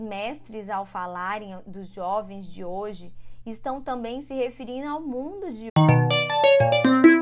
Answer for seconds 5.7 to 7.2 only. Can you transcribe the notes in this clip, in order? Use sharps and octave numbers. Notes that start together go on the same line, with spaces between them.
D#3
B2
D5
A5
C#5
A#2
D5
C4
E4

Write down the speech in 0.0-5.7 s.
mestres, ao falarem dos jovens de hoje, estão também se referindo ao mundo de